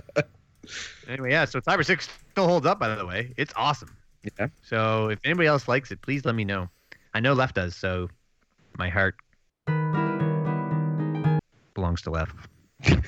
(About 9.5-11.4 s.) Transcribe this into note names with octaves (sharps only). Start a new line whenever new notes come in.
D#3 B4
G3 B3 E4 A#4
B4
D#3 C#5
G3 B3 E4
D#3
G#3 D#4
G5
D#3 G#5